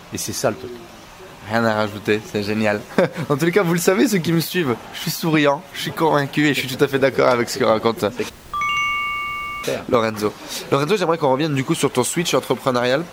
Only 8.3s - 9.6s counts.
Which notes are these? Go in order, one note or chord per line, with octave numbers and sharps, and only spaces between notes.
D6
C#7
F7
C#7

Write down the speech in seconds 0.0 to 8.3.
Et c'est ça le truc. Rien à rajouter, c'est génial. en tous les cas, vous le savez, ceux qui me suivent, je suis souriant, je suis convaincu et je suis tout à fait d'accord avec ce que raconte